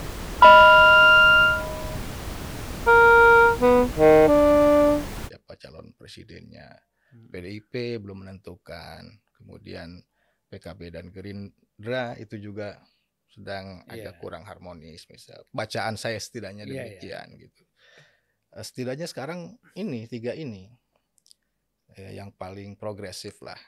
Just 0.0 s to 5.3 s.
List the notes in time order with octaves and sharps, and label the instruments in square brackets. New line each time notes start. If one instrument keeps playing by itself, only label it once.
[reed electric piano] D#5 B5 [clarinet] F6
[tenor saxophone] A#4
B3
D#3
D4